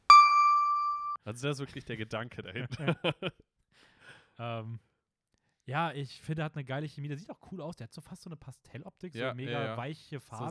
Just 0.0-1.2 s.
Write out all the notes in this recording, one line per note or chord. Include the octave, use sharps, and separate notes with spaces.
D6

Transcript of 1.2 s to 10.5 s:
Also das ist wirklich der Gedanke dahinter. Ähm, ja, ich finde, er hat eine geile Chemie. Der sieht auch cool aus. Der hat so fast so eine Pastelloptik, Ja, so mega ja, ja. weiche so, Farben.